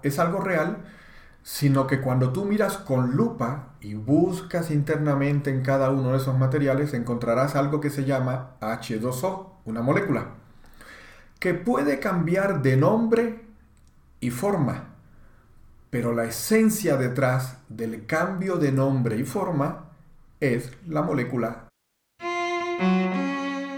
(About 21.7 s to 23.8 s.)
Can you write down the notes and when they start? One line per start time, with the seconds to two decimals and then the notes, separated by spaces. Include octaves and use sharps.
22.21 F4
22.79 F#3
23.15 C#4